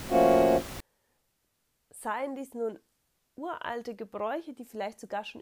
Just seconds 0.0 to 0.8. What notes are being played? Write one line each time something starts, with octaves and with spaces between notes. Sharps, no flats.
F3 A3 A#3 C#4 F4 F#4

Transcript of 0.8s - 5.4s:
Seien dies nun uralte Gebräuche, die vielleicht sogar schon